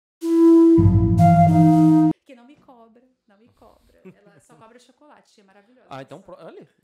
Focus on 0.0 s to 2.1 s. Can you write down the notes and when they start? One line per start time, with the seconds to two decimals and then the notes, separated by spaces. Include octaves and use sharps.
0.22 E4
0.77 A1 G2 F3
1.19 E3 F5
1.48 D#4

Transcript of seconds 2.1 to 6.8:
Que não me cobra, não me cobra. Ela só cobra chocolate, é maravilhosa. Ah, então, olha,